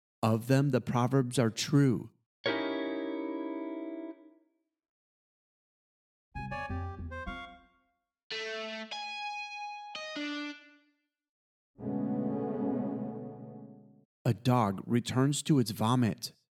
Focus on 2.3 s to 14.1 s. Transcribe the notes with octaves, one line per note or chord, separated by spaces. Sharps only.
C#4 D#4 E4 G4 A#4 C#5
C3 G3 G#5
E2 C#5 D5 G#5
F2 G4
E2
C5
C4 F4 F5 C#6
A3
G#5
D#5
D4
B2 D3 G#3 A3 B3 C#4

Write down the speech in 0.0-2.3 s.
Of them, the Proverbs are true.